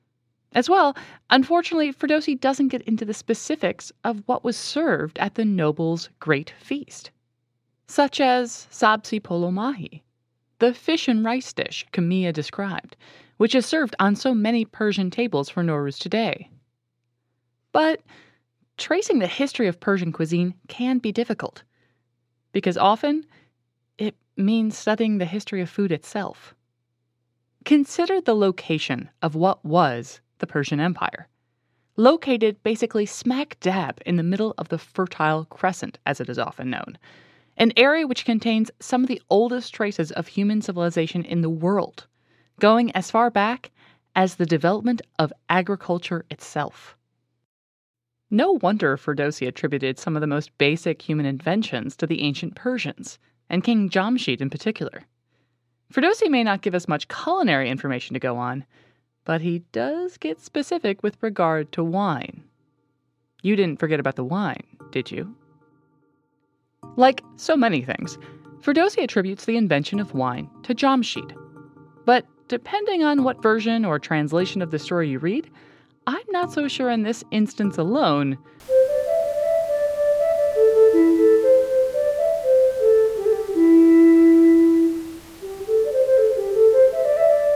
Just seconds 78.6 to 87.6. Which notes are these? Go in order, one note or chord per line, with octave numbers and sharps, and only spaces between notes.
C5
D5
E5
D5
D5
E5
D5
D5
E5
D5
A4
A4
E4
A4
C5
C5
D5
E5
C5
A4
G4
A4
G4
E4
G4
A4
D5
C5
C5
A4
G4
A4
C5
E5
D5
E5
D5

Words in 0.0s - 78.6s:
As well, unfortunately, Ferdowsi doesn't get into the specifics of what was served at the noble's great feast, such as sabzi polo mahi, the fish and rice dish Kimia described, which is served on so many Persian tables for Nowruz today. But tracing the history of Persian cuisine can be difficult, because often it means studying the history of food itself. Consider the location of what was the Persian Empire. Located basically smack dab in the middle of the Fertile Crescent, as it is often known, an area which contains some of the oldest traces of human civilization in the world, going as far back as the development of agriculture itself. No wonder Ferdowsi attributed some of the most basic human inventions to the ancient Persians, and King Jamshid in particular. Ferdowsi may not give us much culinary information to go on, but he does get specific with regard to wine. You didn't forget about the wine, did you? Like so many things, Ferdowsi attributes the invention of wine to Jamshid. But depending on what version or translation of the story you read, I'm not so sure in this instance alone